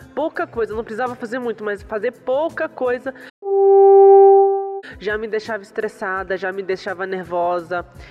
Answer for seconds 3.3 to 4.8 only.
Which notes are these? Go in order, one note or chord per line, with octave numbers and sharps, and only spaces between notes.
G4